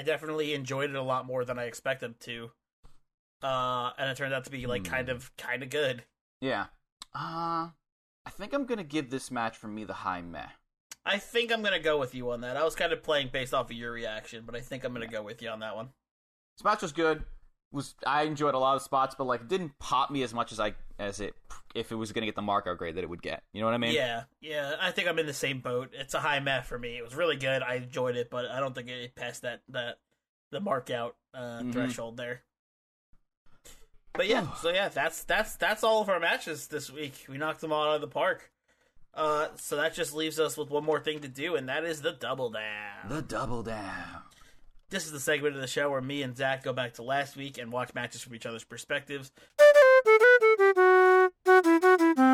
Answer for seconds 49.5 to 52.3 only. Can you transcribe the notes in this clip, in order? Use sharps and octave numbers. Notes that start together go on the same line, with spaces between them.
D5
D5
C5
A4
A4
B4
A4
G4
F#4
F#4
E4
F#4
E4
C4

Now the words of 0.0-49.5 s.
definitely enjoyed it a lot more than I expected to. Uh, and it turned out to be like Hmm. kind of kind of good. yeah. Uh, I think I'm gonna give this match for me the high meh. I think I'm gonna go with you on that. I was kind of playing based off of your reaction, but I think I'm gonna go with you on that one. This match was good. Was I enjoyed a lot of spots, but like it didn't pop me as much as I as it if it was gonna get the mark out grade that it would get. You know what I mean? yeah, yeah. I think I'm in the same boat. It's a high math for me. It was really good. I enjoyed it, but I don't think it passed that that the mark out uh, Mhm. threshold there. But yeah, so yeah, that's that's that's all of our matches this week. We knocked them all out of the park. Uh, so that just leaves us with one more thing to do, and that is the double down. The double down. This is the segment of the show where me and Zach go back to last week and watch matches from each other's perspectives.